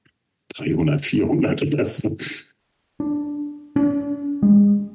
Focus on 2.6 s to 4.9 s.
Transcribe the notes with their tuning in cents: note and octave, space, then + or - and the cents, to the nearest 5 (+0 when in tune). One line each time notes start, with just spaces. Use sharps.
D4 -5
D4 -45
G#3 -35